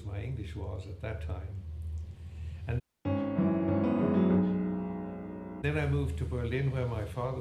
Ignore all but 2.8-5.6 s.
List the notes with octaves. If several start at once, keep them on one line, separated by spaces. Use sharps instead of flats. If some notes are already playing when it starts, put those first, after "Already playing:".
G#1 C#4
F#2 E3
G#1 C#4
B3
F#2 E3 G#3
F#3
B1 G#3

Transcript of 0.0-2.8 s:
my English was at that time. And